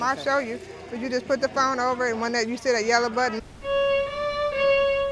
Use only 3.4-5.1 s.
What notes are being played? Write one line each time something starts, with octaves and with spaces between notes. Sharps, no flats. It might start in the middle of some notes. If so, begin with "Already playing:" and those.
C#5
D5
C#5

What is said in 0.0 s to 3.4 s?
I'll show you. But you just put the phone over, and when that you see that yellow button,